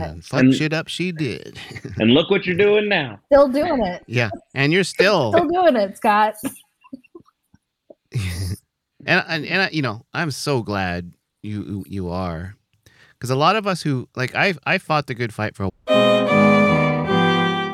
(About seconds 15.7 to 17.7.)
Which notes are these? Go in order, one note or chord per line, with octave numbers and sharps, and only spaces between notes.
B2 G#3 C4 D#5
G#2 D#3 G#3 B3 D5
D#2 D#3 B3
G#2 F3 G#3 B3 G4